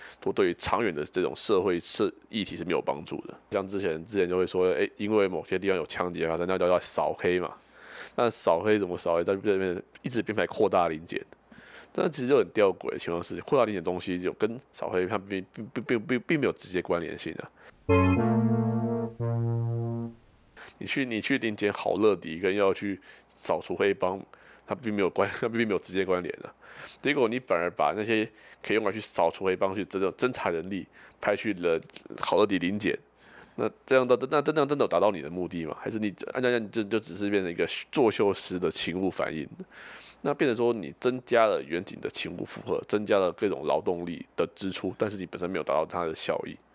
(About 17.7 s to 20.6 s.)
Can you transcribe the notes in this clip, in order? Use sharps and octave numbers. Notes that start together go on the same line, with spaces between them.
F#2 C#4 A4 C6 D#7
A#2 A3 A#3
A#2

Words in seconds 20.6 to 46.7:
你去你去临检好乐迪，跟要去扫除黑帮，它并没有关，它并没有直接关联的。结果你反而把那些可以用来去扫除黑帮去这种侦查人力派去了好乐迪临检，那这样的那真的真的有达到你的目的吗？还是你按照就就只是变成一个作秀师的勤务反应？那变成说，你增加了远景的勤务负荷，增加了各种劳动力的支出，但是你本身没有达到它的效益。